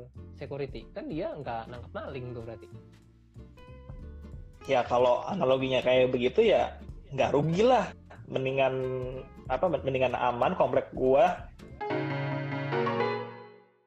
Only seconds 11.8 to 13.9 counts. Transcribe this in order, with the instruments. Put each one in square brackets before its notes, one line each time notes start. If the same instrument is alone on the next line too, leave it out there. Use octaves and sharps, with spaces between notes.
[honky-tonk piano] G#4
C#3 D#4 F#4
C#3
C#3
C#3
A#2 F#4 A#4
A#4 C#5
F#3
G#4 B4